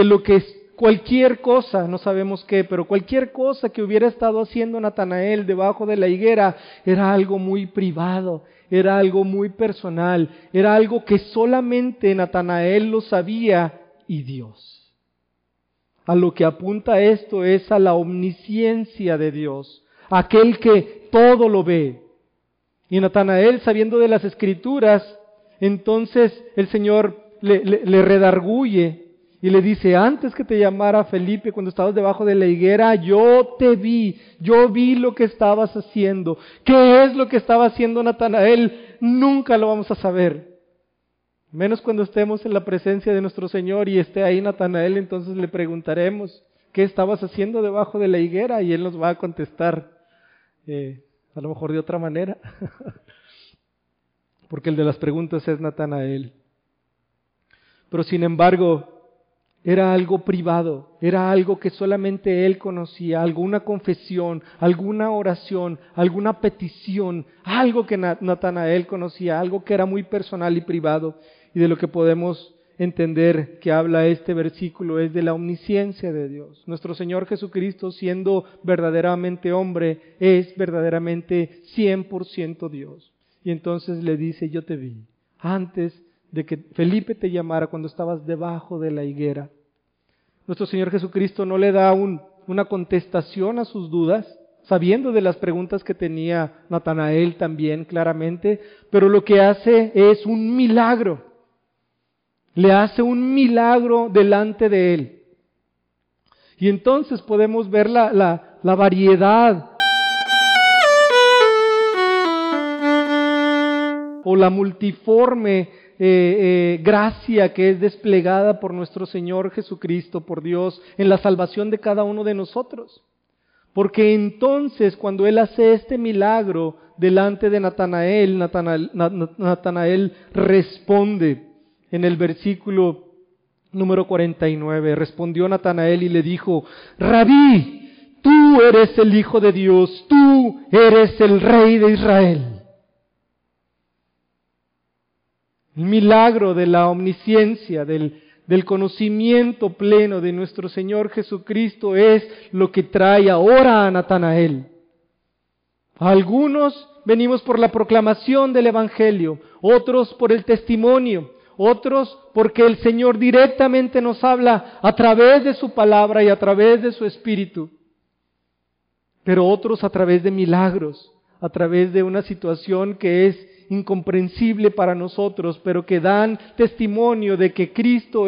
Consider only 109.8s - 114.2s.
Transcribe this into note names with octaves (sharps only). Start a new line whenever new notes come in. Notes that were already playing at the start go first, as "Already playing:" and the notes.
Already playing: G5
G5
F#5
D5
B4
A4
F#4
E4
D4
D4
D4